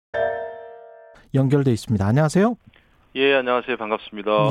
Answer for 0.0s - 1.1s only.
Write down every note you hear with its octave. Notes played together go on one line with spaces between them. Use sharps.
A#4 D5 E5 F5 G6 A6